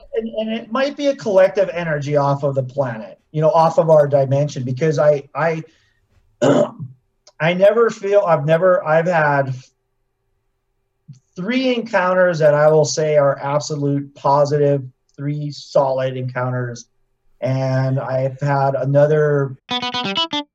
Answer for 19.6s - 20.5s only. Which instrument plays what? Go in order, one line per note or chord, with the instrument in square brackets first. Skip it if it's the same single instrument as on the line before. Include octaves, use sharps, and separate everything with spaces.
[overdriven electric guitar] B3
B3
B3
G3
E4
D4